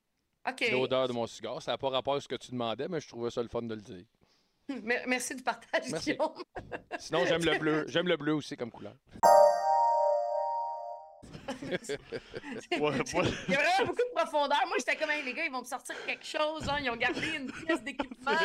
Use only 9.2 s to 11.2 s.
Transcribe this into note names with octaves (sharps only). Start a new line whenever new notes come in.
D5 D#5 F5 G5 A#5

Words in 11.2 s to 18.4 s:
Ouais, Il y a vraiment beaucoup de profondeur. Moi, j'étais comme, Hey, les gars, ils vont me sortir quelque chose. hein. Ils ont gardé une pièce d'équipement.